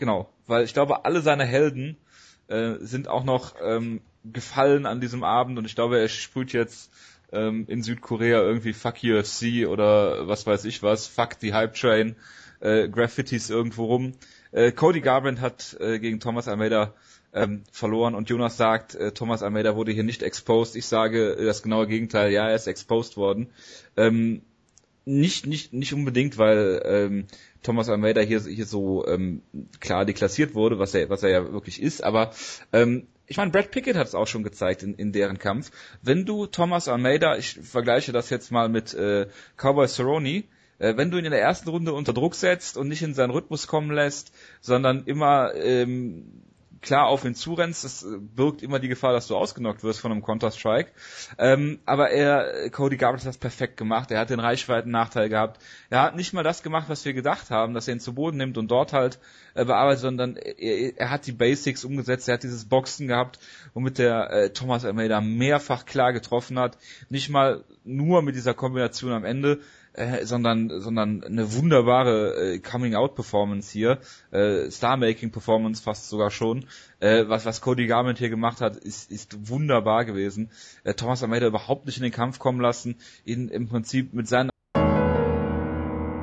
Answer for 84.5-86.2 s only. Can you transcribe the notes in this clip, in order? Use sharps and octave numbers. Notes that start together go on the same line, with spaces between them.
E1 D#2 D#3 G#3 C#5
B4
A#4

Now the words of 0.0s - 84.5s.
Genau, weil ich glaube, alle seine Helden äh, sind auch noch ähm, gefallen an diesem Abend und ich glaube, er sprüht jetzt ähm, in Südkorea irgendwie Fuck UFC oder was weiß ich was, Fuck die Hype Train, äh, Graffitis irgendwo rum. Äh, Cody Garbrandt hat äh, gegen Thomas Almeida ähm, verloren und Jonas sagt, äh, Thomas Almeida wurde hier nicht exposed. Ich sage das genaue Gegenteil, ja, er ist exposed worden. Ähm, nicht, nicht, nicht unbedingt, weil ähm, Thomas Almeida hier, hier so ähm, klar deklassiert wurde, was er, was er ja wirklich ist, aber ähm, ich meine, Brad Pickett hat es auch schon gezeigt in, in deren Kampf. Wenn du Thomas Almeida, ich vergleiche das jetzt mal mit äh, Cowboy Cerrone, äh, wenn du ihn in der ersten Runde unter Druck setzt und nicht in seinen Rhythmus kommen lässt, sondern immer ähm, klar auf ihn zurennst, das äh, birgt immer die Gefahr, dass du ausgenockt wirst von einem Counter-Strike. Ähm, aber er, Cody Garbrandt hat das perfekt gemacht. Er hat den Reichweiten-Nachteil gehabt. Er hat nicht mal das gemacht, was wir gedacht haben, dass er ihn zu Boden nimmt und dort halt äh, bearbeitet, sondern er, er, hat die Basics umgesetzt. Er hat dieses Boxen gehabt, womit der äh, Thomas Almeida mehrfach klar getroffen hat. Nicht mal nur mit dieser Kombination am Ende, äh, sondern sondern eine wunderbare äh, Coming Out Performance hier, äh, Star Making Performance fast sogar schon. Äh, was was Cody Garment hier gemacht hat, ist ist wunderbar gewesen. Äh, Thomas Almeida überhaupt nicht in den Kampf kommen lassen, ihn im Prinzip mit seinen